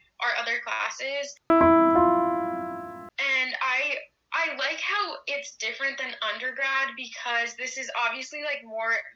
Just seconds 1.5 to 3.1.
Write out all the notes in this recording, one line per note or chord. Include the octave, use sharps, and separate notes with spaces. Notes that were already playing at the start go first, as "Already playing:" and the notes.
Already playing: E4
E4
F4